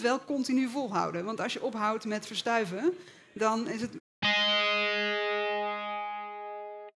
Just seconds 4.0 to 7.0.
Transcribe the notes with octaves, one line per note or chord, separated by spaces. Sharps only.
G#4 D#5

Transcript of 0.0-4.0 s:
wel continu volhouden. Want als je ophoudt met verstuiven, dan is het